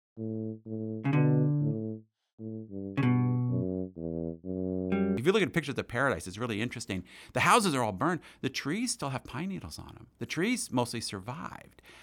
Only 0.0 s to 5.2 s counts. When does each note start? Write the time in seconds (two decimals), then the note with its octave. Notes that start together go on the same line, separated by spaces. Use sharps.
0.18 A2
0.66 A2
1.05 C#3
1.12 B2 D3
1.60 A2
2.39 A2
2.70 G2
2.97 C#3
3.02 G2 B2
3.49 F#2
3.97 E2
4.45 F#2
4.92 G3